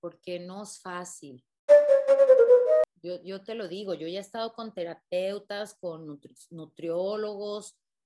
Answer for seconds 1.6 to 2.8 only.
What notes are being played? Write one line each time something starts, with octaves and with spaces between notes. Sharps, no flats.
D5
C#5
C#5
C#5
C5
A#4
B4
D#5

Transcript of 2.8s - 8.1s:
Yo, yo te lo digo, yo ya he estado con terapeutas, con nutriólogos